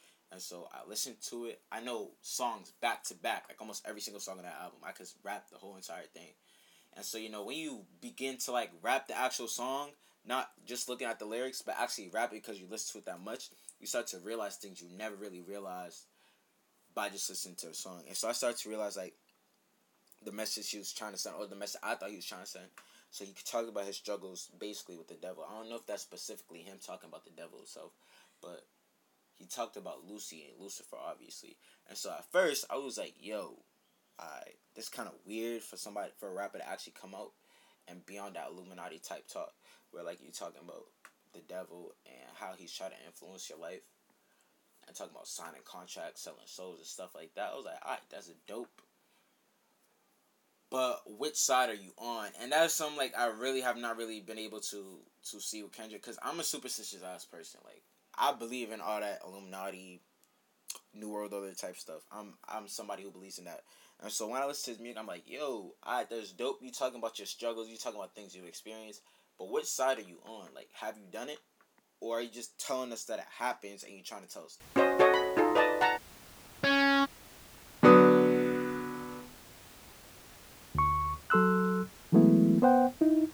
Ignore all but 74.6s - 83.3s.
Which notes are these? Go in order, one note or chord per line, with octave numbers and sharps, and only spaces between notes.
C#4 F#4 C5 D#5
F#4 A4 C#5 D#5
B5
D#4 F4 A4
B4 D5 D#5 A5
F#5 A5 A#5
C#4
D3 F#3 B3 D#6
D2 C#6
F#3 A4 C6 E6 F#6
E3 F#3 G#3 A3 B3 E4
B3 C5 F#5 G5
D#4 E4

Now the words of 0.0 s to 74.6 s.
And so I listened to it. I know songs back to back, like almost every single song on that album. I could rap the whole entire thing. And so you know when you begin to like rap the actual song, not just looking at the lyrics, but actually rap it because you listen to it that much, you start to realize things you never really realized by just listening to a song. And so I started to realize like the message he was trying to send, or the message I thought he was trying to send. So he talked about his struggles basically with the devil. I don't know if that's specifically him talking about the devil itself, but he talked about Lucy and Lucifer, obviously. And so at first, I was like, yo, I this kind of weird for somebody, for a rapper to actually come out and be on that Illuminati type talk, where like you talking about the devil and how he's trying to influence your life. And talking about signing contracts, selling souls, and stuff like that. I was like, alright, that's a dope but which side are you on? And that's something like I really have not really been able to to see with Kendrick because I'm a superstitious ass person. Like I believe in all that Illuminati, New World Order type stuff. I'm I'm somebody who believes in that. And so when I listen to his music, I'm like, yo, I there's dope. You talking about your struggles. You talking about things you've experienced. But which side are you on? Like, have you done it, or are you just telling us that it happens and you're trying to tell us